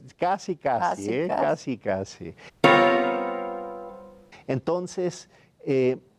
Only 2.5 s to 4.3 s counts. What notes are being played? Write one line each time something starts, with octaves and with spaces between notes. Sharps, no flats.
G3 B3 C4 F4 A#4 C#5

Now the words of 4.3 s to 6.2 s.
Entonces, eh,